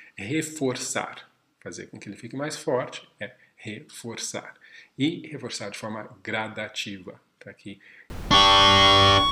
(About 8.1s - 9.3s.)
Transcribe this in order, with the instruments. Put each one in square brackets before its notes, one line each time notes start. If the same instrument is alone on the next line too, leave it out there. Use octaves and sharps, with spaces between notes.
[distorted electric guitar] D4 G4 [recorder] C#6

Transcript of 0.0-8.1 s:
reforçar. Fazer com que ele fique mais forte é reforçar. E reforçar de forma gradativa, para que